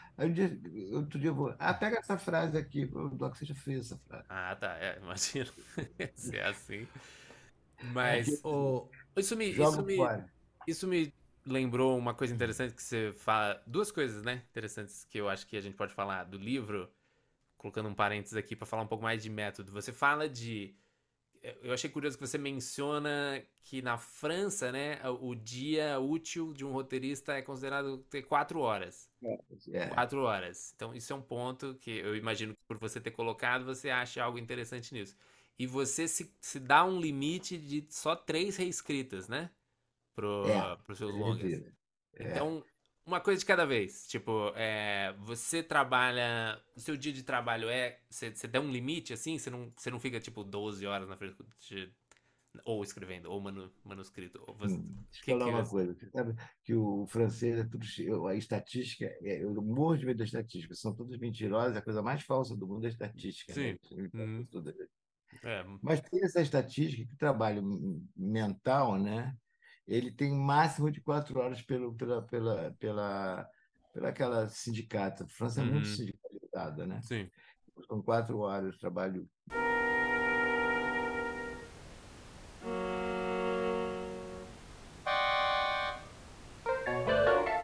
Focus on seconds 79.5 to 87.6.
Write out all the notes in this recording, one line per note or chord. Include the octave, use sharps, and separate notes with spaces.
D#2 E3 B3 D4 A#4
F#3 A#3
D5 D#5 F#5 G5 C6 C#6
A#4 C5
B2 C#5 A6
G1 A3 B4 C5 D5 F#6
C#4 D4 F4 F#4 A#4
A4 E5 F5 A5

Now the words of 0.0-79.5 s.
Aí um dia, outro dia eu vou, ah, pega essa frase aqui, o Doc, você já fez essa frase. Ah, tá, é, imagino. Se é assim. Mas Ô, isso me, isso me, isso me lembrou uma coisa interessante que você fala. Duas coisas, né? Interessantes que eu acho que a gente pode falar do livro, colocando um parênteses aqui para falar um pouco mais de método. Você fala de. Eu achei curioso que você menciona que na França, né, o dia útil de um roteirista é considerado ter quatro horas. É, Quatro horas. Então, isso é um ponto que eu imagino que por você ter colocado, você acha algo interessante nisso. E você se, se dá um limite de só três reescritas, né? Pro, É, pros seus longas. revira. Então, uma coisa de cada vez. Tipo, é, você trabalha. O seu dia de trabalho é. Você, você dá um limite, assim? Você não, você não fica, tipo, 12 horas na frente. de- ou escrevendo, ou manu, manuscrito. Ou você, Hum, Deixa eu que falar que uma você- coisa. Você sabe que o francês é tudo. A estatística, é- eu morro de medo da estatística, são todas mentirosas, a coisa mais falsa do mundo é a estatística. né? Uhum. Tudo- é, Mas tem essa estatística que trabalho mental, né? Ele tem máximo de quatro horas pelo, pela, pela, pela, pela aquela sindicata. A França é muito Uhum. sindicalizada, né? Sim. São quatro horas de trabalho